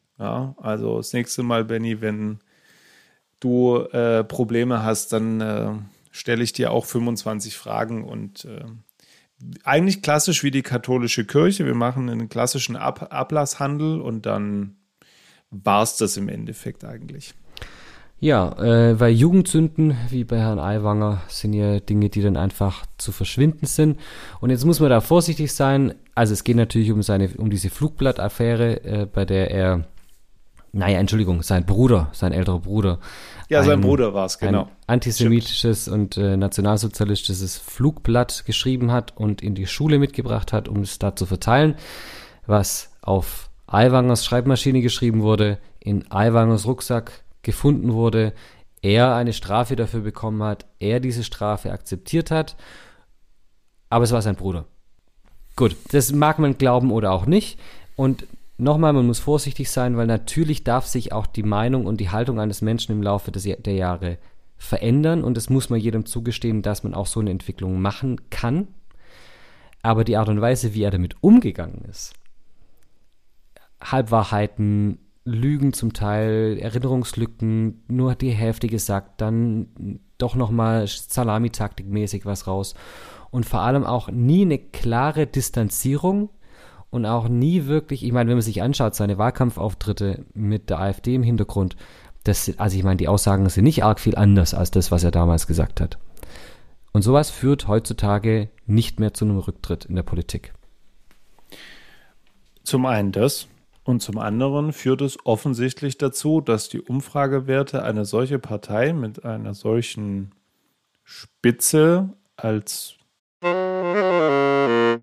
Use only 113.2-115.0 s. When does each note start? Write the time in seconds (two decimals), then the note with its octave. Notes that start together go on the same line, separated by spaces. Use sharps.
113.44 F3
113.53 F#3
113.82 F3
113.94 G#3
114.02 F#3
114.11 F3
114.20 D#3
114.29 C#3
114.67 A#2